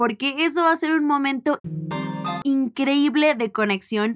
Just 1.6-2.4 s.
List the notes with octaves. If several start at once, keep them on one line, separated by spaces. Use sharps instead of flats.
D#3 F3
G3 C4 C5 D5 A#5
D5
F4 A5 D#6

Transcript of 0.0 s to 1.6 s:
porque eso va a ser un momento